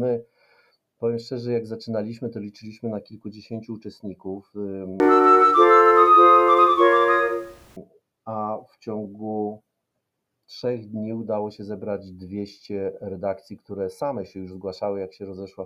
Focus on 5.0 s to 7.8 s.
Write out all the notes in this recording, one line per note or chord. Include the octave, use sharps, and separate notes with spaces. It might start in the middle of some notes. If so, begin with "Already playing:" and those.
Already playing: D4 F#4 A#4
E6
E6
E6
F4 A4 C5 D6
E6
E6
D#6
D#6
F4 A4 C5
D6
D#6
D6
F4 A#4 C#5 C#6
D6
D#6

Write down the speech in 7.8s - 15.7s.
a w ciągu trzech dni udało się zebrać 200 redakcji, które same się już zgłaszały, jak się rozeszła